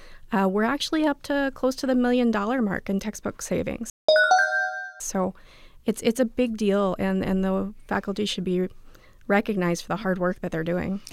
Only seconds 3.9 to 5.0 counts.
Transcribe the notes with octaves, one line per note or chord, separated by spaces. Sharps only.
D#5
F#6
F6
F#5
G6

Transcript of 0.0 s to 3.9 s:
uh, we're actually up to close to the million dollar mark in textbook savings.